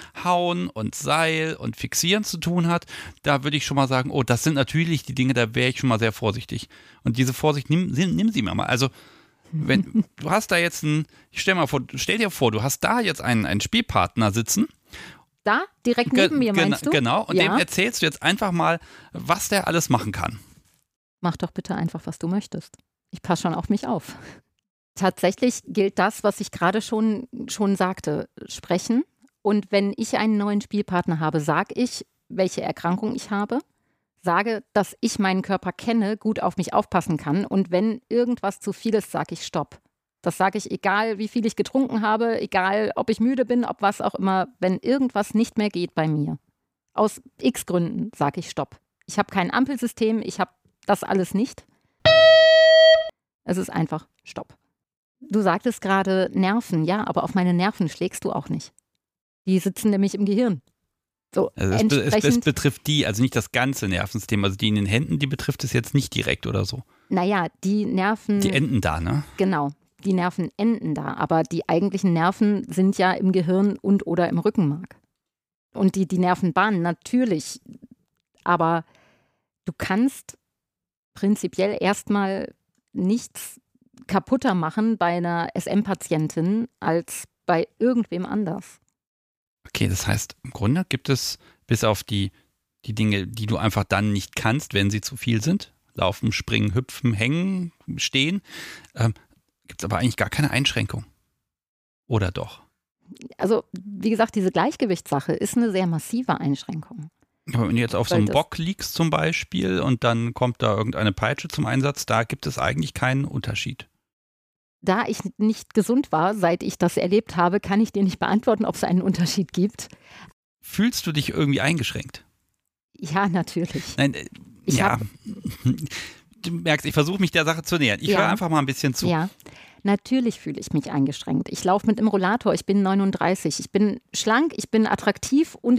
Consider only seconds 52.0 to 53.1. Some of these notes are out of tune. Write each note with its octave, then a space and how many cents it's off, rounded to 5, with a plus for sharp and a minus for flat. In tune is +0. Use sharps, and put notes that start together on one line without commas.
E5 -45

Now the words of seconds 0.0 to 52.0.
Hauen und Seil und Fixieren zu tun hat, da würde ich schon mal sagen, oh, das sind natürlich die Dinge, da wäre ich schon mal sehr vorsichtig. Und diese Vorsicht, nimm, nimm sie mir mal. Also, wenn du hast da jetzt einen, ich stell mal vor, stell dir vor, du hast da jetzt einen, einen Spielpartner sitzen da, direkt neben Ge mir, meinst du? Genau, und ja. dem erzählst du jetzt einfach mal, was der alles machen kann. Mach doch bitte einfach, was du möchtest. Ich passe schon auf mich auf. Tatsächlich gilt das, was ich gerade schon, schon sagte, sprechen. Und wenn ich einen neuen Spielpartner habe, sage ich, welche Erkrankung ich habe, sage, dass ich meinen Körper kenne, gut auf mich aufpassen kann. Und wenn irgendwas zu viel ist, sage ich Stopp. Das sage ich, egal wie viel ich getrunken habe, egal ob ich müde bin, ob was auch immer, wenn irgendwas nicht mehr geht bei mir. Aus x Gründen sage ich Stopp. Ich habe kein Ampelsystem, ich habe das alles nicht.